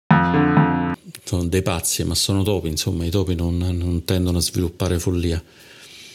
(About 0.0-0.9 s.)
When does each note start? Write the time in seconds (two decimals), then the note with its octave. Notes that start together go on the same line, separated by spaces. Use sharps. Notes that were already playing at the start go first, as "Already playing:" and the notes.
0.11 F2
0.34 D3
0.57 F2